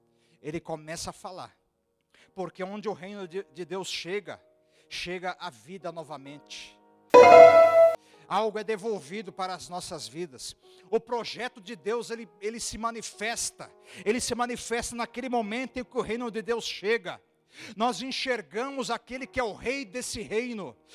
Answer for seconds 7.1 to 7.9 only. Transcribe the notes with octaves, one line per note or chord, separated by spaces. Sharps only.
B4
F5
E5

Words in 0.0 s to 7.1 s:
ele começa a falar, porque onde o reino de, de Deus chega, chega a vida novamente.